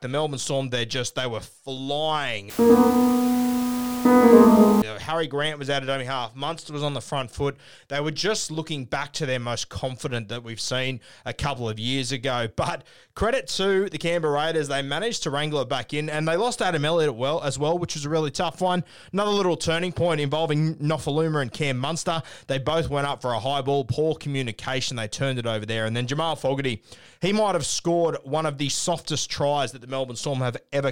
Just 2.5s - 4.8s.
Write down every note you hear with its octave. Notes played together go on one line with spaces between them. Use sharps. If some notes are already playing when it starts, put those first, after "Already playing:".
A#3
B3
B3
A#3
G#3
A3
G#3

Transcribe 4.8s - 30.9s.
Uh, Harry Grant was out at only half. Munster was on the front foot. They were just looking back to their most confident that we've seen a couple of years ago. But credit to the Canberra Raiders, they managed to wrangle it back in, and they lost Adam Elliott well as well, which was a really tough one. Another little turning point involving Nofoaluma and Cam Munster. They both went up for a high ball, poor communication. They turned it over there, and then Jamal Fogarty, he might have scored one of the softest tries that the Melbourne Storm have ever